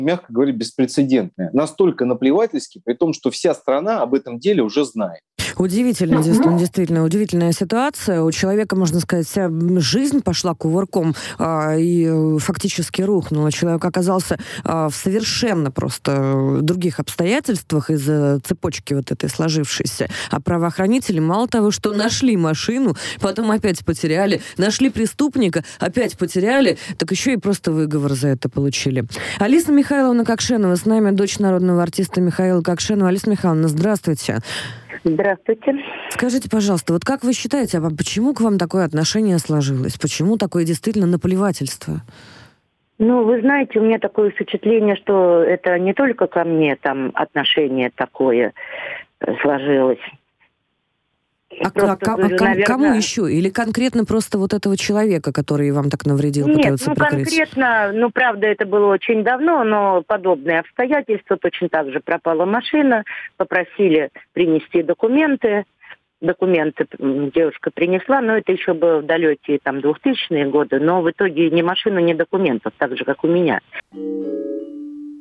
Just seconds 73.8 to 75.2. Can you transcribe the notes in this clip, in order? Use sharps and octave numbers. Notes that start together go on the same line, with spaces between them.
G3 D4 E4 A#4
C#4 D#4 E4 G#4 A4 C#5
D4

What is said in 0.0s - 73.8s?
мягко говоря, беспрецедентное. Настолько наплевательски, при том, что вся страна об этом деле уже знает. Удивительно, действительно, действительно, удивительная ситуация. У человека, можно сказать, вся жизнь пошла кувырком а, и э, фактически рухнула. Человек оказался а, в совершенно просто других обстоятельствах из-за цепочки вот этой сложившейся. А правоохранители мало того, что нашли машину, потом опять потеряли, нашли преступника, опять потеряли, так еще и просто выговор за это получили. Алиса Михайловна Кокшенова с нами, дочь народного артиста Михаила Кокшенова. Алиса Михайловна, здравствуйте. Здравствуйте. Скажите, пожалуйста, вот как вы считаете, а почему к вам такое отношение сложилось? Почему такое действительно наплевательство? Ну, вы знаете, у меня такое впечатление, что это не только ко мне там отношение такое сложилось. А, а, а, наверное... кому еще? Или конкретно просто вот этого человека, который вам так навредил, Нет, ну прикрыть? конкретно, ну правда, это было очень давно, но подобные обстоятельства, точно так же пропала машина, попросили принести документы, документы девушка принесла, но это еще было в далекие там 2000-е годы, но в итоге ни машины, ни документов, так же, как у меня.